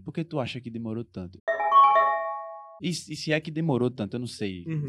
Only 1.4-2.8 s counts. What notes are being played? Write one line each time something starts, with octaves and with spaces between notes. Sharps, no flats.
E5
G#5
C#6
G#5
E5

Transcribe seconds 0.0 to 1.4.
Por que tu acha que demorou tanto?